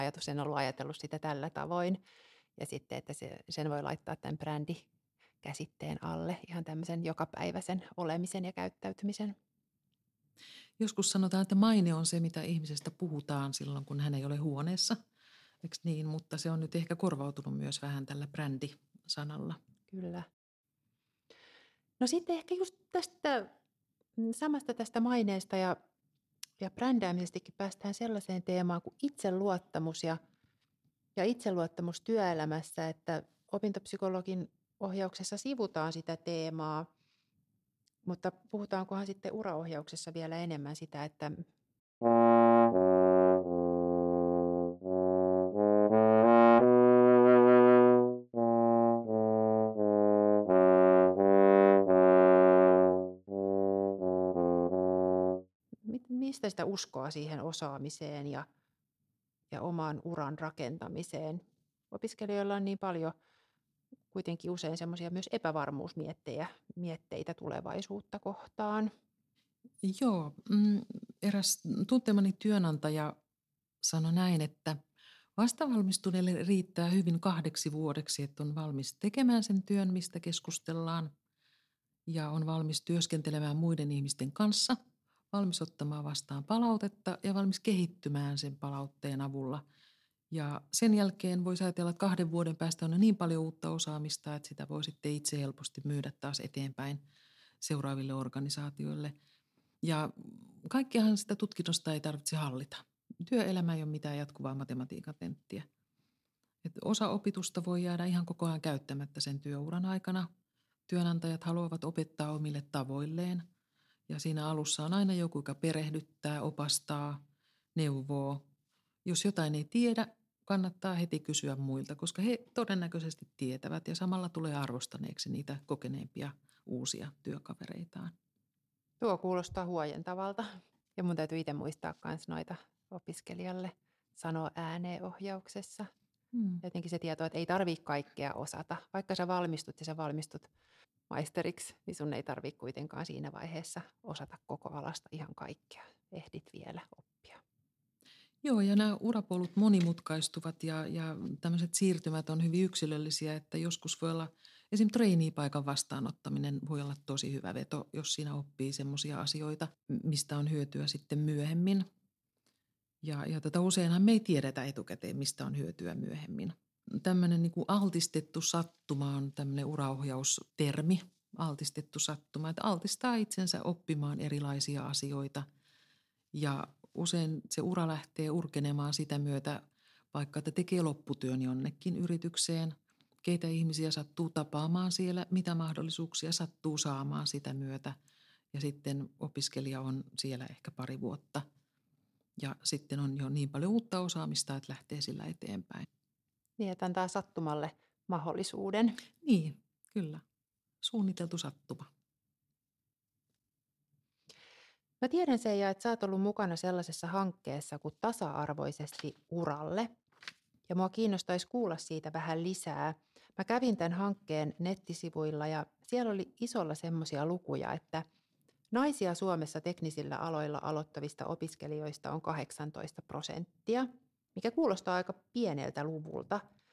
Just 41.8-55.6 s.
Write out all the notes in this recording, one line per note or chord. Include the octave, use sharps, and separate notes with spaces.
A#2
F#2
F2
F#2
G#2
A2
A#2
B2
A#2
A2
G#2
F#2
G2
F#2
G2
F#2
F2
F#2